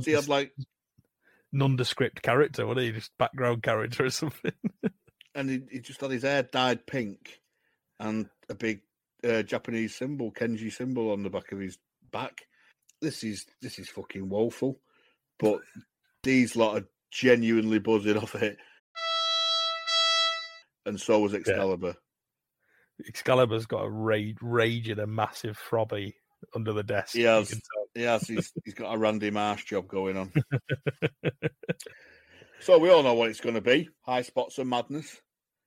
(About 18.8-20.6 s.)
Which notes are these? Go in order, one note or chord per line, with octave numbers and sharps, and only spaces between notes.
E5
E5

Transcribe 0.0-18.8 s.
He had like, nondescript character, wasn't he? Just background character or something. and he, he just had his hair dyed pink, and a big uh, Japanese symbol, kanji symbol, on the back of his back. This is this is fucking woeful. But these lot are genuinely buzzing off it,